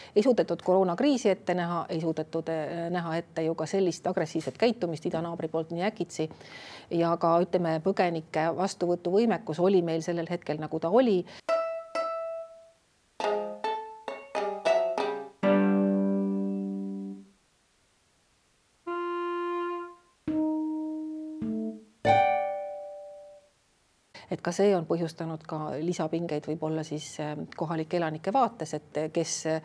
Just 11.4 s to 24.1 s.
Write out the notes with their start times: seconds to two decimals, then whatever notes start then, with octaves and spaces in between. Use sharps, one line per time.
11.49 E5
11.95 E5
13.20 F3 G#3
13.64 A4
14.08 C#5
14.35 G3 G#4 D#5
14.65 F3 F#3 E5
14.98 C#3 G3
15.43 G3 B3 D4
18.88 F4
20.28 D#4
21.42 A3
22.05 D5 F#5 G5